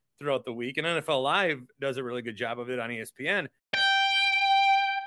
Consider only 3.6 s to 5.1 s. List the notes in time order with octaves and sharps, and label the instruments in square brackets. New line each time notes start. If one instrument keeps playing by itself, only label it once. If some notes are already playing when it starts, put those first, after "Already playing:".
[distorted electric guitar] G5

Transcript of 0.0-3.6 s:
throughout the week, and NFL Live does a really good job of it on ESPN.